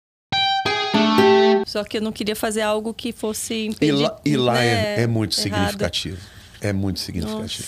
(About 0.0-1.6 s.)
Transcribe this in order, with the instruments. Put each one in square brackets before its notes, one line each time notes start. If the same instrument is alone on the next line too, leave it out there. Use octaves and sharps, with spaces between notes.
[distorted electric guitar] G5
[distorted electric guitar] G#4 [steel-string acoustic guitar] G5
[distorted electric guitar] A3 [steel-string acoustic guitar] D4
[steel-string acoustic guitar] G4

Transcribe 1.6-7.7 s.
Só que eu não queria fazer algo que fosse impedir. E lá, e lá né? é, é, muito errado. significativo. É muito significativo.